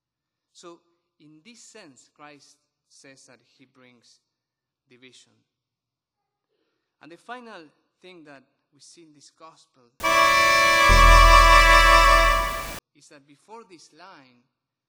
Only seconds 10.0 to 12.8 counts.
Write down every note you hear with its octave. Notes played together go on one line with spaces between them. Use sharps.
E4 C#5 D5
E1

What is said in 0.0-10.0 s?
So, in this sense, Christ says that he brings division. And the final thing that we see in this gospel